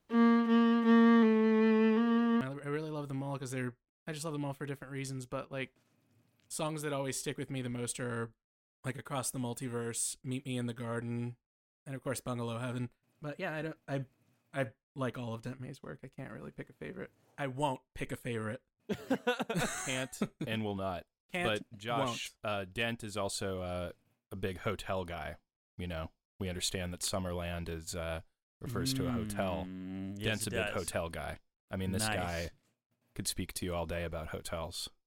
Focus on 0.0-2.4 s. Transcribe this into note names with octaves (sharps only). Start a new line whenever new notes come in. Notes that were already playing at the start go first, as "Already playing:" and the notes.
A#3
A#3
A#3
A3
A#3